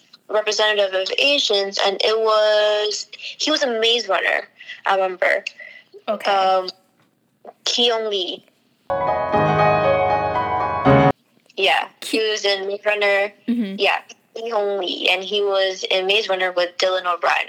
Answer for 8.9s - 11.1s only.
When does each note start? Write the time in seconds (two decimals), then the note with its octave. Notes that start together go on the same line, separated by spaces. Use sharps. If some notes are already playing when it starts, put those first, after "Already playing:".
Already playing: C#5 F#5 G#5 B5
9.01 B5
9.07 D#5 G#5
9.32 G#2 D#3 G#3 D#5 G#5
9.48 F#5
9.58 D#5 G#5
9.83 C#5 F#5
10.10 D#5 G#5
10.34 F#5 B5
10.60 G#5 C#6
10.85 D#2 C#3 G#3 C#5 F#5